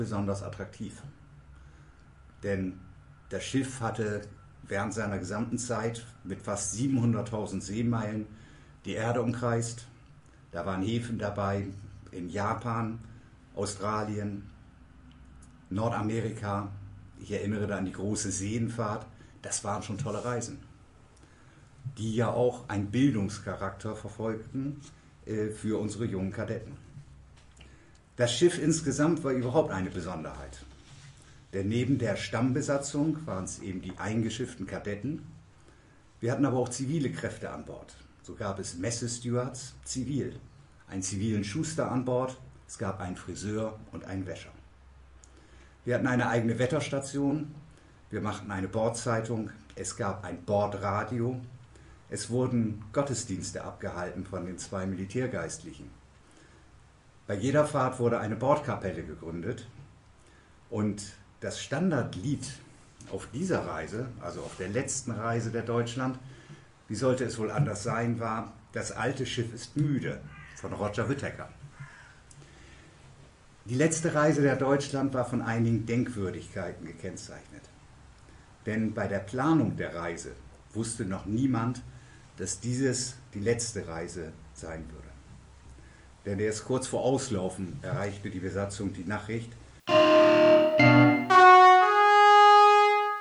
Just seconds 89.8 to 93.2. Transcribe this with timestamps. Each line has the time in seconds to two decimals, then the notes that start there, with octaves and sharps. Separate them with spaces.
89.89 D#4 F4 D#5
90.79 B2 D4 F5 C7
91.30 F#4
91.82 G#4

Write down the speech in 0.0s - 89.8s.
besonders attraktiv. Denn das Schiff hatte während seiner gesamten Zeit mit fast 700.000 Seemeilen die Erde umkreist. Da waren Häfen dabei in Japan, Australien, Nordamerika. Ich erinnere da an die große Seenfahrt. Das waren schon tolle Reisen, die ja auch einen Bildungscharakter verfolgten äh, für unsere jungen Kadetten. Das Schiff insgesamt war überhaupt eine Besonderheit. Denn neben der Stammbesatzung waren es eben die eingeschifften Kadetten. Wir hatten aber auch zivile Kräfte an Bord. So gab es Messestewards zivil, einen zivilen Schuster an Bord, es gab einen Friseur und einen Wäscher. Wir hatten eine eigene Wetterstation. Wir machten eine Bordzeitung. Es gab ein Bordradio. Es wurden Gottesdienste abgehalten von den zwei Militärgeistlichen. Bei jeder Fahrt wurde eine Bordkapelle gegründet. Und das Standardlied auf dieser Reise, also auf der letzten Reise der Deutschland, wie sollte es wohl anders sein, war Das alte Schiff ist müde von Roger Whittaker. Die letzte Reise der Deutschland war von einigen Denkwürdigkeiten gekennzeichnet. Denn bei der Planung der Reise wusste noch niemand, dass dieses die letzte Reise sein würde. Denn erst kurz vor Auslaufen erreichte die Besatzung die Nachricht,